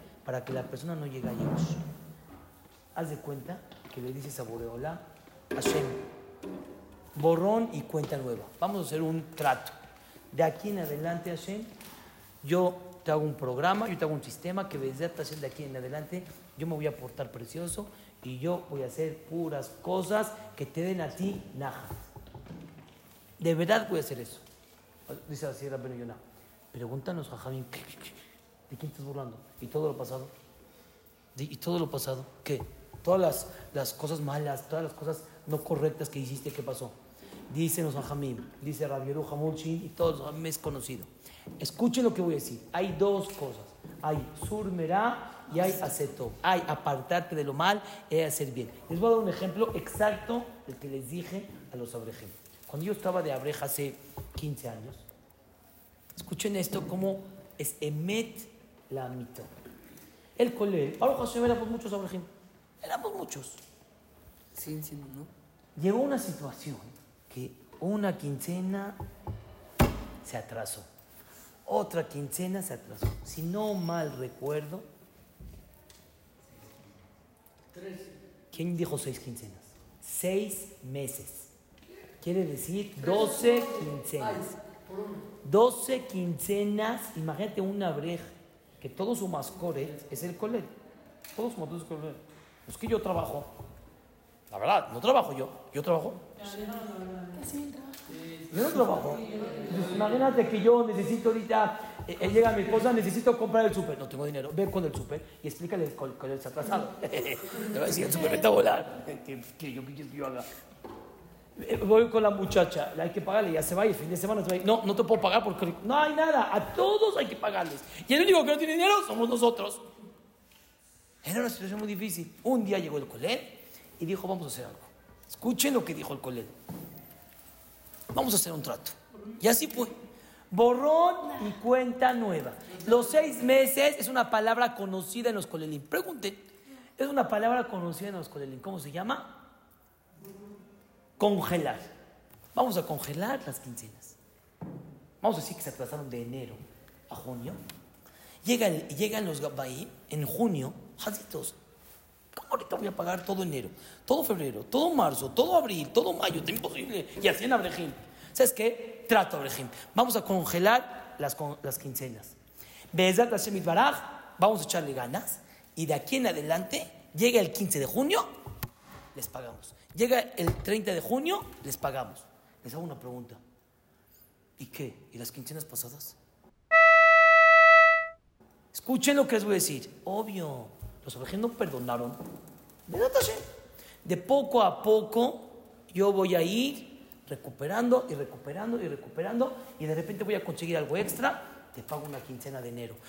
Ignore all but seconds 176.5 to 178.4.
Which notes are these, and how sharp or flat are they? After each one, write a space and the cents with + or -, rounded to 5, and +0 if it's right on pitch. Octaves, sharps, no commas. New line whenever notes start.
E5 -10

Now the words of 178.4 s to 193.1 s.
Escuchen lo que les voy a decir. Obvio, los ovejeros no perdonaron. De poco a poco yo voy a ir recuperando y recuperando y recuperando y de repente voy a conseguir algo extra, te pago una quincena de enero.